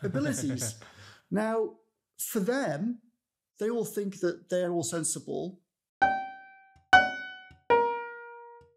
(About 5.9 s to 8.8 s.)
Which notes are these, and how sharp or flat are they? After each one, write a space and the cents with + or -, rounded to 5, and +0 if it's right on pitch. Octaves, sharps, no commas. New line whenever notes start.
G5 -20
F#5 +20
A#4 +25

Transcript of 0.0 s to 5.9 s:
abilities. now, for them, they all think that they're all sensible